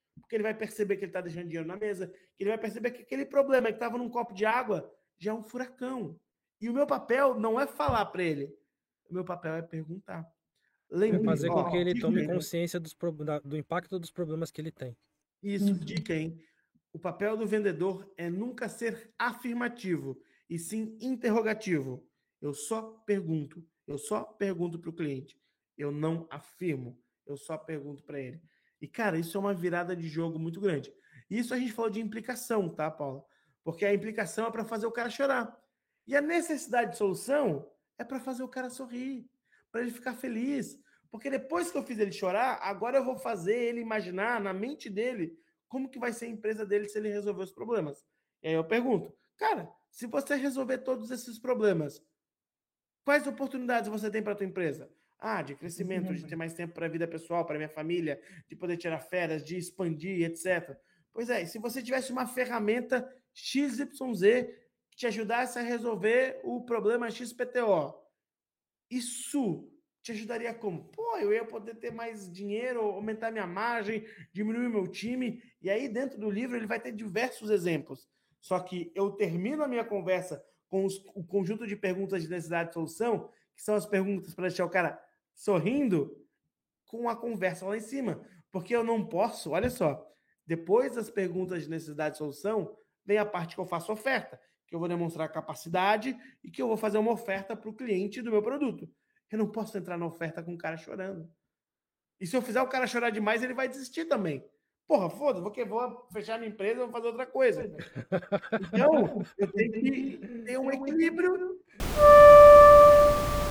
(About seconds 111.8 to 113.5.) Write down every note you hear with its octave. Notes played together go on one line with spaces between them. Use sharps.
D5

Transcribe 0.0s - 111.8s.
porque ele vai perceber que ele está deixando dinheiro na mesa, que ele vai perceber que aquele problema que estava num copo de água já é um furacão. E o meu papel não é falar para ele, o meu papel é perguntar. Lembre, fazer ó, com que ele tome consciência dos, do impacto dos problemas que ele tem. Isso, uhum. dica, hein? O papel do vendedor é nunca ser afirmativo, e sim interrogativo. Eu só pergunto, eu só pergunto para o cliente. Eu não afirmo, eu só pergunto para ele. E, cara, isso é uma virada de jogo muito grande. Isso a gente falou de implicação, tá, Paula? Porque a implicação é para fazer o cara chorar. E a necessidade de solução é para fazer o cara sorrir, para ele ficar feliz. Porque depois que eu fiz ele chorar, agora eu vou fazer ele imaginar na mente dele como que vai ser a empresa dele se ele resolver os problemas. E aí eu pergunto, cara, se você resolver todos esses problemas, quais oportunidades você tem para tua empresa? Ah, de crescimento, de ter mais tempo para a vida pessoal, para minha família, de poder tirar férias, de expandir, etc. Pois é, se você tivesse uma ferramenta XYZ que te ajudasse a resolver o problema XPTO, isso te ajudaria como? Pô, eu ia poder ter mais dinheiro, aumentar minha margem, diminuir meu time. E aí, dentro do livro, ele vai ter diversos exemplos. Só que eu termino a minha conversa com os, o conjunto de perguntas de necessidade de solução, que são as perguntas para deixar o cara sorrindo com a conversa lá em cima. Porque eu não posso, olha só, depois das perguntas de necessidade e solução, vem a parte que eu faço oferta, que eu vou demonstrar capacidade e que eu vou fazer uma oferta para o cliente do meu produto. Eu não posso entrar na oferta com o cara chorando. E se eu fizer o cara chorar demais, ele vai desistir também. Porra, foda-se, vou, vou fechar minha empresa, vou fazer outra coisa. Então, eu tenho que ter um equilíbrio